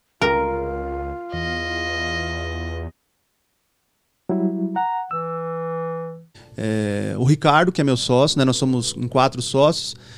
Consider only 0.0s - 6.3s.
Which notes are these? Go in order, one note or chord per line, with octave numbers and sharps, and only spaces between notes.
C#2 F4 A#4
E2 D#5
F#3 G3 E4
F#5 A#5
E3 E6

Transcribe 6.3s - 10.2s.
É, o Ricardo, que é meu sócio, né? Nós somos em quatro sócios.